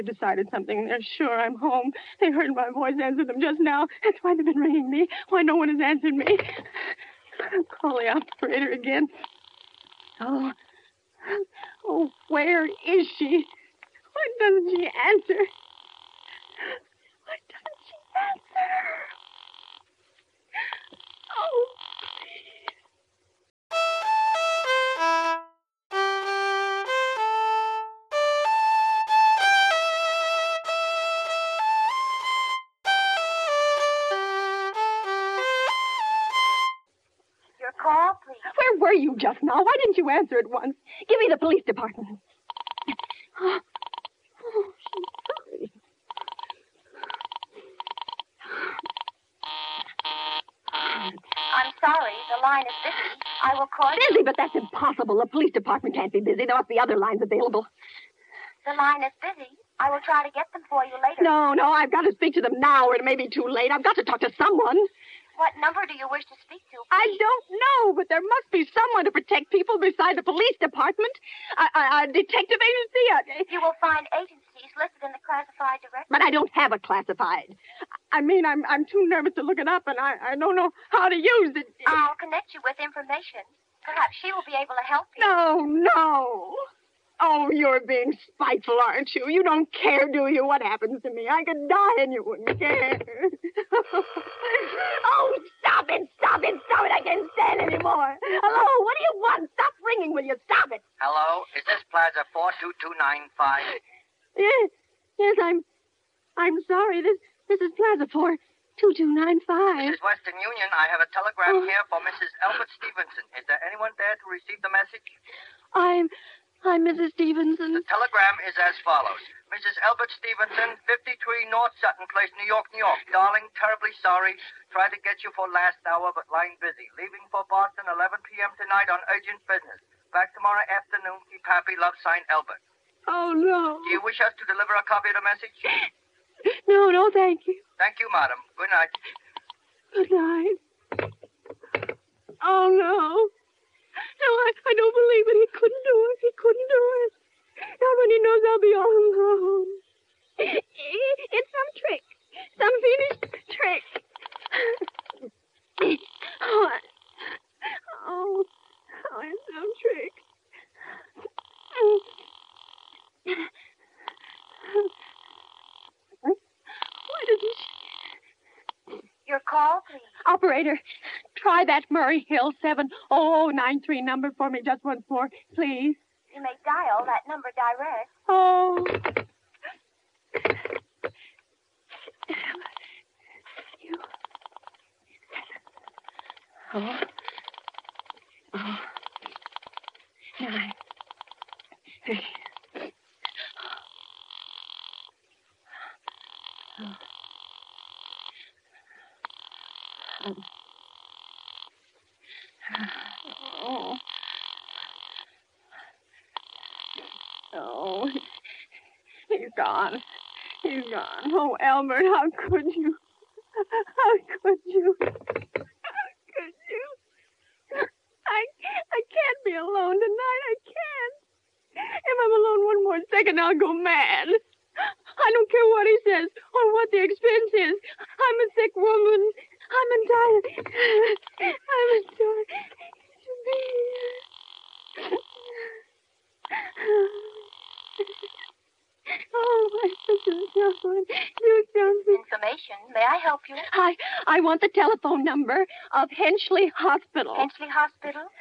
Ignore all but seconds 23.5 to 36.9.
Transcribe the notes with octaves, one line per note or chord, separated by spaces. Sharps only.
E5
A5
E5
C5
E4
G4
G4
C5
A4
D5
A5
A5
G5
E5
E5
E5
A5
C6
C6
G5
E5
D5
D5
G4
A4
G4
C5
C6
A5
C6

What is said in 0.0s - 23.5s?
decided something. They're sure I'm home. They heard my voice answer them just now. That's why they've been ringing me. Why no one has answered me. Call the operator again. Oh. Oh, where is she? Why doesn't she answer? Why doesn't she answer? Oh, please.